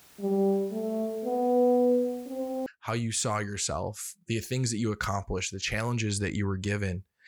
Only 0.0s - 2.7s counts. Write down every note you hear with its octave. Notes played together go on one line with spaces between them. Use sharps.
G3
A3
B3
C4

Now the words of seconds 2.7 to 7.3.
how you saw yourself, the things that you accomplished, the challenges that you were given.